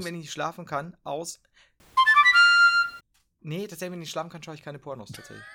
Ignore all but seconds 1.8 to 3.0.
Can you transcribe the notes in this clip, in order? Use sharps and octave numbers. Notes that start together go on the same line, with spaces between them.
C6
A6
D6
B6
F6